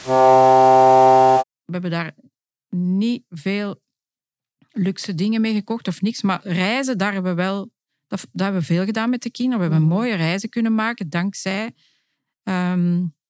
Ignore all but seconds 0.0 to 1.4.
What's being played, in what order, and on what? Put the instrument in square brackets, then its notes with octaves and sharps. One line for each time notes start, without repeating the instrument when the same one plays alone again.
[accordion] C3